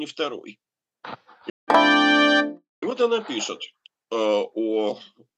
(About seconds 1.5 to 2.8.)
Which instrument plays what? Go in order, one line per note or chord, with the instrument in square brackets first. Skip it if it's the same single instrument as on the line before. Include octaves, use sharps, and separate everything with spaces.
[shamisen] F3 E4 [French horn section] A3 C4 D4 [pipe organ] D5 G5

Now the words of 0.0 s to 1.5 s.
II. И